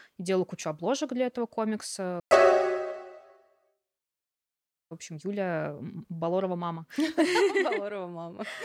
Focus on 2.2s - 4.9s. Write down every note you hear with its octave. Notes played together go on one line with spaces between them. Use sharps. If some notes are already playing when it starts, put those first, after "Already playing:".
F#4 G4 C#5 D#5 E5